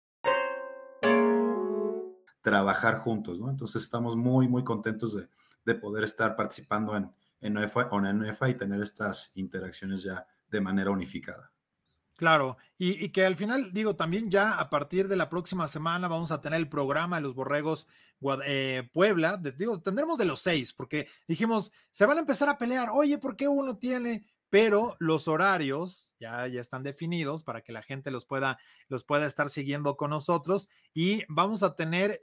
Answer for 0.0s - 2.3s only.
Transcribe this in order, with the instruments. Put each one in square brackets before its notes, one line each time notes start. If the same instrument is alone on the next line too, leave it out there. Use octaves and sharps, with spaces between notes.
[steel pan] C5 C#5 A#5
[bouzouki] G#3 E5 [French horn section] A#3 [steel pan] C#5 D5
[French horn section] A3 F#4